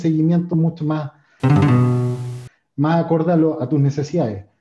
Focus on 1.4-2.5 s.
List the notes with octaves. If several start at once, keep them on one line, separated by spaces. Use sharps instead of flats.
C3
D3
G2
D3
B2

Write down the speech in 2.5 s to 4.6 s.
más acorde a, a tus necesidades.